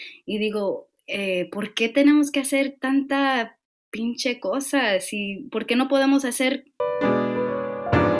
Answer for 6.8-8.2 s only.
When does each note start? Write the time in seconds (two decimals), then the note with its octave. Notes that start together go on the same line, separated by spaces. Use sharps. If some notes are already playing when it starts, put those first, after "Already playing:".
Already playing: B4 D5
7.01 B2 G#3 D4 B4
7.36 B4
7.47 C#5
7.86 F5
7.92 A1 G#2 F3 B3 D4 D5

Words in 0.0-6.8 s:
y digo, eh, ¿por qué tenemos que hacer tanta pinche cosa? ¿Por qué no podemos hacer